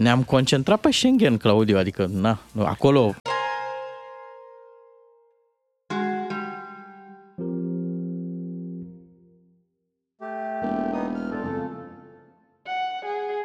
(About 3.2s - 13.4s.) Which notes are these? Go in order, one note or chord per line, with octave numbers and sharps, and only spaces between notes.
A#4 C5 G#5
G#3 F#4
G3
F3 C4 F4 G4 A#4
A3 G4
E1 A#3
B3 D#4 D#6
F6
A3 D4 A4 C5
F2 C#3 A3 F4
F#5
G#4